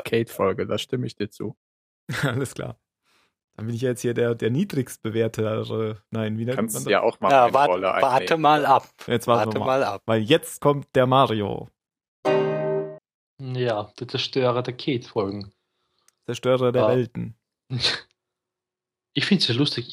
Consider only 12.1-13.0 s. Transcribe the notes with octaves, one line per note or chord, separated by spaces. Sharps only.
C3 D#3 A3 D#4 G4 C5